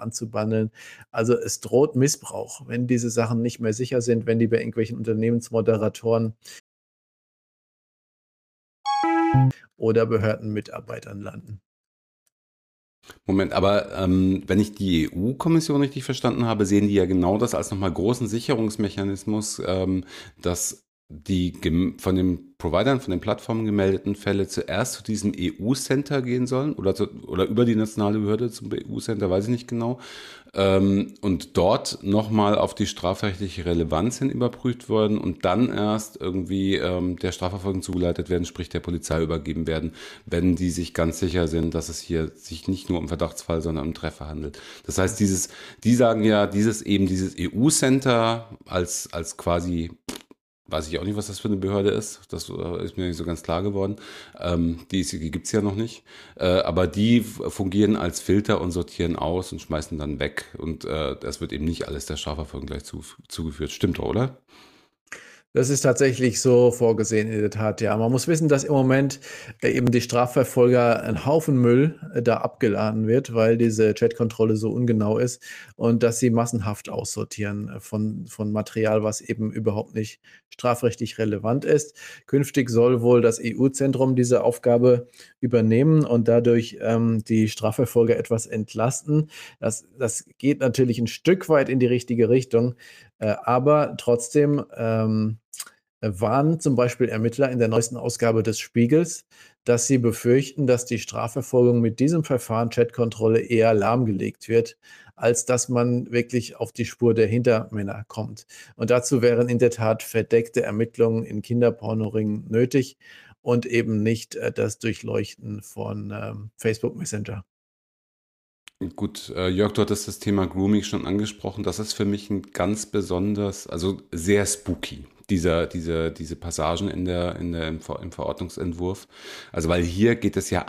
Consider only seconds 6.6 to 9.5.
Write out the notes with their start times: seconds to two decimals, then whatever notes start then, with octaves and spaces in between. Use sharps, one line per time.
8.86 G#5 C#6
9.03 E4
9.34 C3